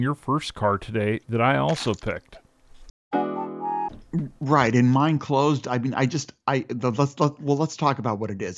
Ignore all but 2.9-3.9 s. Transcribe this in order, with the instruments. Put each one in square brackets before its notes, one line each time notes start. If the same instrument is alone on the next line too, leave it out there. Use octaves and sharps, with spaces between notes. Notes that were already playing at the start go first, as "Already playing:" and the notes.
[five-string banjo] E3 G#3 B3 D4 F#4 [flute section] F#5 G#5
[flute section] G5 A5
G#5 A#5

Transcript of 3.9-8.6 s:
Right, and mine closed. I mean, I just, I the, let's let, well, let's talk about what it is.